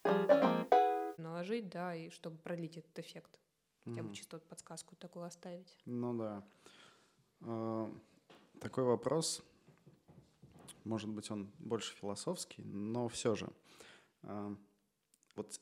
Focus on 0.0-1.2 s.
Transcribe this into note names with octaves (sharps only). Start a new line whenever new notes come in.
F3 G3 G#4
E3 C4 C#4 D5
F3 F#3 G#3 A#3 C4
E4 G#4 B4 F#5